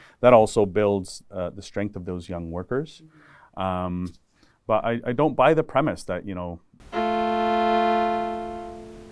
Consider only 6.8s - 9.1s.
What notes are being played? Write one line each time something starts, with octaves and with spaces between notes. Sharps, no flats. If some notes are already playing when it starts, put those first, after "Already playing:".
A3 F4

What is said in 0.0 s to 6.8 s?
that also builds uh, the strength of those young workers. Um, but I, I, don't buy the premise that you know